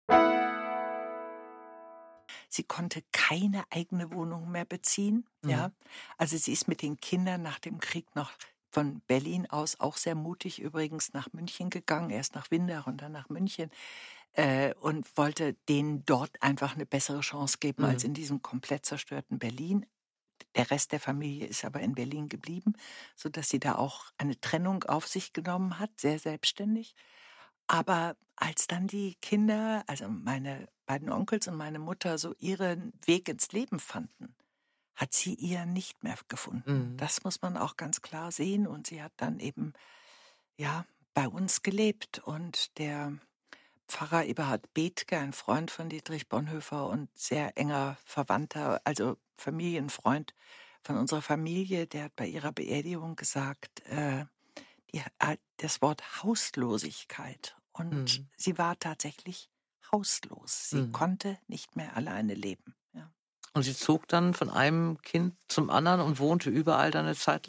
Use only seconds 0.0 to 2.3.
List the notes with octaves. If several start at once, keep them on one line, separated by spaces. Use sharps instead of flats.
A3 B3 E4 F#5